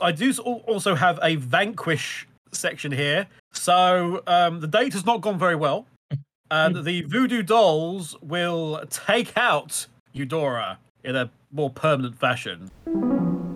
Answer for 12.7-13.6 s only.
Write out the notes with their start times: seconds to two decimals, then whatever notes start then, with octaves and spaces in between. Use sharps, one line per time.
12.87 E4
12.95 G3
13.03 B3
13.11 C#4
13.18 F3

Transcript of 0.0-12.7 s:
I do also have a vanquish section here. So um, the date has not gone very well, and the voodoo dolls will take out Eudora in a more permanent fashion.